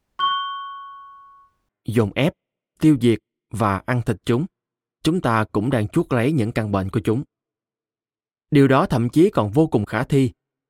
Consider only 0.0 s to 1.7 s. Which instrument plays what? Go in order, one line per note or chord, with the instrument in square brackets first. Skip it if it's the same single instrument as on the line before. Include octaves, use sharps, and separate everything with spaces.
[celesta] C#6 F#6 G7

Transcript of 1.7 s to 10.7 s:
dồn ép, tiêu diệt và ăn thịt chúng, chúng ta cũng đang chuốc lấy những căn bệnh của chúng. Điều đó thậm chí còn vô cùng khả thi.